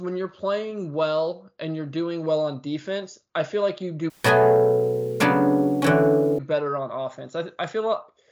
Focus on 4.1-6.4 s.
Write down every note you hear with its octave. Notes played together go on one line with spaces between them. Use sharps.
B2 F#3 A3 G#4 G#5
C#3 F#3 B3 D4 F5
D3 E3 C#4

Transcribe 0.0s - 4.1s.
When you're playing well and you're doing well on defense I feel like you do